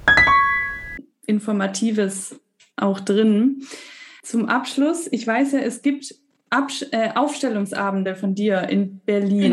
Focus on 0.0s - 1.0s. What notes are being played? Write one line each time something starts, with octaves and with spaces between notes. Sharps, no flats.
G#6
B6
C#6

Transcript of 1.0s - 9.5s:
Informatives auch drin. Zum Abschluss, ich weiß ja, es gibt Absch äh, Aufstellungsabende von dir in Berlin.